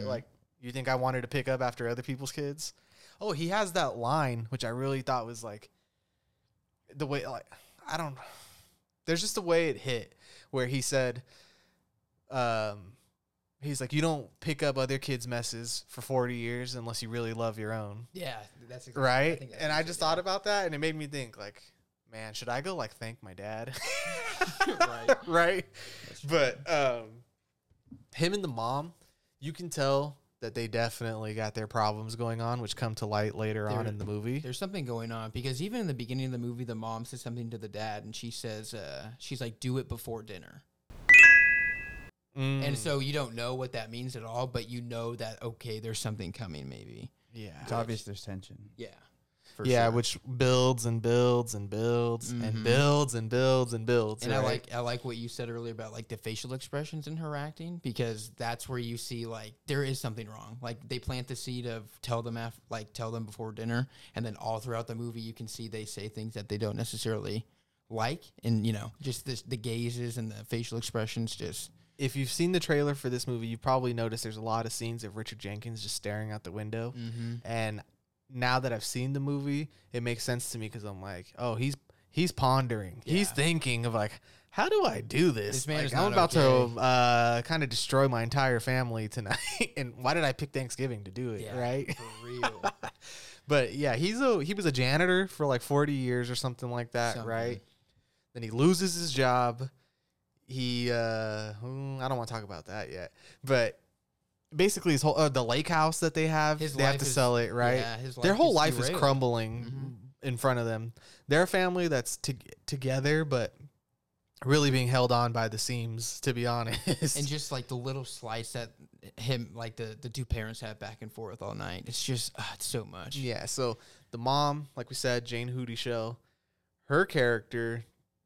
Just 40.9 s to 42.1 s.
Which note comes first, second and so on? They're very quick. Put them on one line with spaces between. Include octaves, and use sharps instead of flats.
B6 D#7 E7 G#6